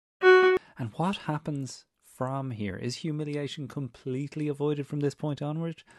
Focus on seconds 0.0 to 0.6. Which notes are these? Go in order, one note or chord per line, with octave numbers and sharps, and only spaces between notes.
F#4